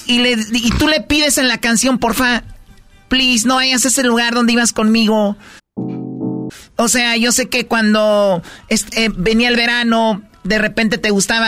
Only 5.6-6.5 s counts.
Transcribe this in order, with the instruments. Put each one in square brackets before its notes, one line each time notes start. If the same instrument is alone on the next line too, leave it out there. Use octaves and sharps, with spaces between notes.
[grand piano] C3 F#3 A3 C4 D#4
C3 F#3 A3 C4 D#4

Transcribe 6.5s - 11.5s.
O sea, yo sé que cuando est- eh, venía el verano, de repente te gustaba